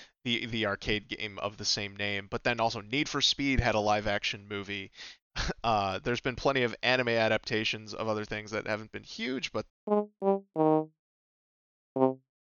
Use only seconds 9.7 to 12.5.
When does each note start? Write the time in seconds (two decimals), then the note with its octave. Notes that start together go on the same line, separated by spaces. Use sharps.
9.88 G#3
10.22 G3
10.57 D#3
11.96 C3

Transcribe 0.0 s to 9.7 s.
the the arcade game of the same name, but then also Need for Speed had a live action movie, uh, there's been plenty of anime adaptations of other things that haven't been huge, but